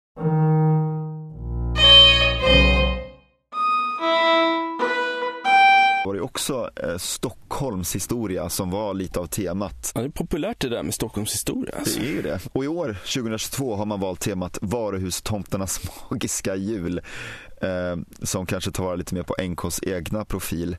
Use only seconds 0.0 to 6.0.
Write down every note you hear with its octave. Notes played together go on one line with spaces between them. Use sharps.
D#3
A#1
C#5 D#5
B1 C#3 C5 D#5
D#6
E4
B4
G5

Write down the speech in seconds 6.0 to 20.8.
var det också eh, Stockholms historia som var lite av temat. Ja, det är populärt det där med Stockholms historia. Alltså. Det är ju det. Och i år, 2022, har man valt temat Varuhustomternas magiska jul. Eh, som kanske tar vara lite mer på NKs egna profil.